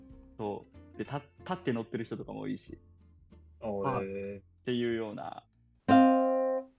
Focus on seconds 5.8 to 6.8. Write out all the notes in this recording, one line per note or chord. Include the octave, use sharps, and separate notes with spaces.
C4 D#5 F5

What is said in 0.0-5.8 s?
そう。で、た立って乗ってる人とかも多いし、おはいーっていうような